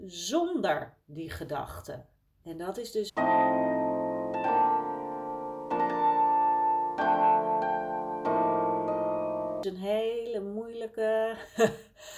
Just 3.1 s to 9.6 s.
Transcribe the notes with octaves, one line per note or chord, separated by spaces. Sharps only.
A2 F3 C4 D#4 D#5
A5
D3 F3 A#3 G5
F3 A#3 D4 F4 A5
A#5
A5
D3 F3 A3 D4 G5
G5
A2 F3 A#3 D#4
D#5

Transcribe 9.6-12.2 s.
een hele moeilijke,